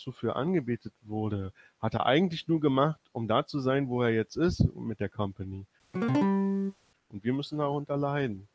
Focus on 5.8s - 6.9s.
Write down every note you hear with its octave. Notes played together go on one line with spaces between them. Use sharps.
F#3
A#3
C3
D4
G3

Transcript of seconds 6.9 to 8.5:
Und wir müssen darunter leiden.